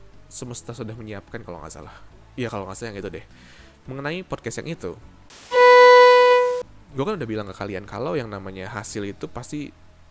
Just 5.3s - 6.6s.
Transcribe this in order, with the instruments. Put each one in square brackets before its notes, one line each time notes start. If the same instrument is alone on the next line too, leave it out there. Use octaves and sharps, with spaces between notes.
[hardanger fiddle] B4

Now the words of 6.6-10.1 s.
gue kan udah bilang ke kalian kalau yang namanya hasil itu pasti